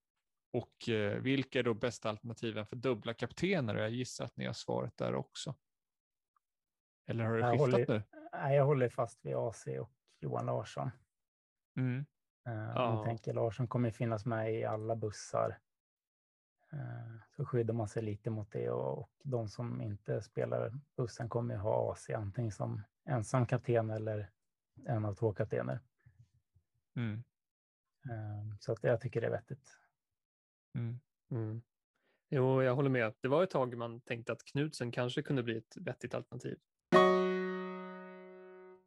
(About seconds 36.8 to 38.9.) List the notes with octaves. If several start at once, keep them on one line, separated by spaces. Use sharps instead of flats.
F#3 D#5 C#6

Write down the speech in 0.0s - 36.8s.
Och vilka är då bästa alternativen för dubbla kaptener? Jag gissar att ni har svaret där också. Eller har det jag skiftat håller, nu? Nej, jag håller fast vid AC och Johan Larsson. Mm. Uh, ja. Jag tänker Larsson kommer finnas med i alla bussar. Uh, så skyddar man sig lite mot det och, och de som inte spelar bussen kommer ha AC antingen som ensam kapten eller en av två kaptener. Mm. Ehm, så att jag tycker det är vettigt. Mm. Mm. Jo, jag håller med. Det var ett tag man tänkte att Knudsen kanske kunde bli ett vettigt alternativ.